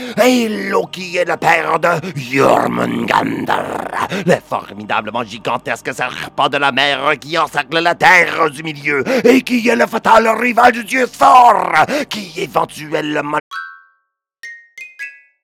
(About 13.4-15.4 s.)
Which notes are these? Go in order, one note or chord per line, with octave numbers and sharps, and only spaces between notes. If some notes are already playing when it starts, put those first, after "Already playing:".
C#6 E6 F#6 G6
A#6 C7
C7 D#7
G#6 B6 C#7 D#7 E7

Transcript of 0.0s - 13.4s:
Et Loki est le père de Jormungandr, le formidablement gigantesque serpent de la mer qui encercle la terre du milieu et qui est le fatal rival du dieu Thor, qui éventuellement